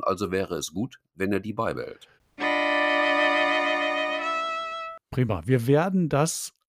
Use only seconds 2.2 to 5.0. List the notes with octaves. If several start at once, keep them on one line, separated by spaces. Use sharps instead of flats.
D4 F4 D5 D#5 F#5 B5
E5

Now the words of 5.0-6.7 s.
Prima. Wir werden das